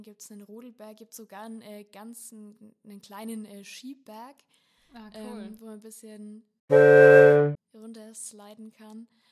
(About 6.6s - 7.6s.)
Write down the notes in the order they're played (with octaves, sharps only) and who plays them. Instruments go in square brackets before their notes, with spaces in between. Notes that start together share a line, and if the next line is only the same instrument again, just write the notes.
[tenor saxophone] D3 [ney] C5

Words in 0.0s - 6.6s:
Gibt es einen Rodelberg, gibt sogar einen äh, ganzen, einen kleinen äh, Skiberg, ah, cool. ähm, wo man ein bisschen